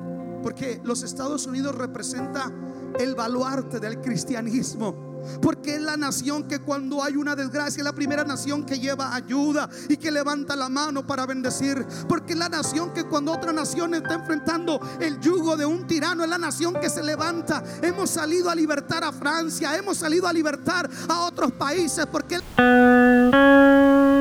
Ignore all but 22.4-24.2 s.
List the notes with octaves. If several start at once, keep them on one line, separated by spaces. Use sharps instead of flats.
B3
C#4